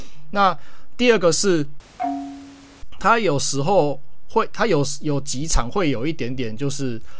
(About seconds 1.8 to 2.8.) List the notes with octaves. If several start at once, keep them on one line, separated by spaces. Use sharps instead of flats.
C#4 F5 F#5